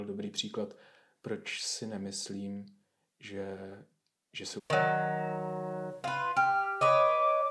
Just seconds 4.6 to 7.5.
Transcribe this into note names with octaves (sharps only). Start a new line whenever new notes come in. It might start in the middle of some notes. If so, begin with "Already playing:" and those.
D#3 F#3
F4 B4
G4 F6
B4 C#5 D#5 D6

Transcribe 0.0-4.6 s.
dobrý příklad, proč si nemyslím, že, že se